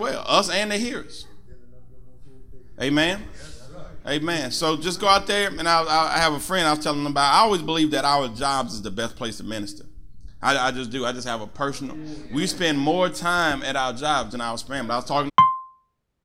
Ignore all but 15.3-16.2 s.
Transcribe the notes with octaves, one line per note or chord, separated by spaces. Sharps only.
C6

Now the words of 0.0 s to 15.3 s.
well, us and the hearers. Amen. Amen. So just go out there, and I, I have a friend I was telling them about. I always believe that our jobs is the best place to minister. I, I, just do. I just have a personal. We spend more time at our jobs than our family. I was talking